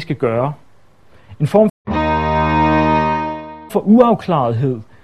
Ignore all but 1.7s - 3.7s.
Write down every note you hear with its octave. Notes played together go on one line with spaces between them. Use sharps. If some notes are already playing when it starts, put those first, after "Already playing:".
D#2 D#4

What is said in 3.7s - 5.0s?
for uafklarethed